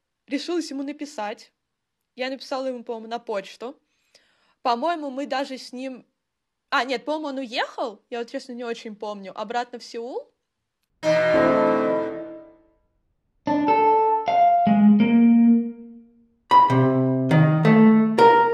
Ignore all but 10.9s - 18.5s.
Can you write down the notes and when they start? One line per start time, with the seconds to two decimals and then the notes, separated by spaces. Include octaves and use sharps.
11.03 E2 B2 D#4
11.34 D3 A3 C4 E4 A4
13.47 D4
13.68 A4
14.28 F5
14.67 G#3
15.00 A#3
16.51 B5
16.70 C3
17.31 D#3
17.65 A3
18.19 A#4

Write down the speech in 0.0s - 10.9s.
решилась ему написать. Я написала ему, по-моему, на почту. По-моему, мы даже с ним... А, нет, по-моему, он уехал, я вот, честно, не очень помню, обратно в Сеул.